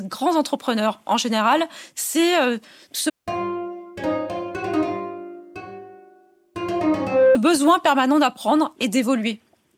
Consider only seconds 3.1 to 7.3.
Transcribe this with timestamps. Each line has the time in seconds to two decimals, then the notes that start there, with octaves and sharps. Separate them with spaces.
3.28 F4
3.97 C#4
4.04 D#4
4.30 F4
4.55 F#4
4.64 F4
4.74 D#4
4.83 F4
5.56 F#4
6.56 F4
6.69 F4
6.81 D#4
6.94 C#4
7.06 C4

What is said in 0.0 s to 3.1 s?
grands entrepreneurs en général. C'est ce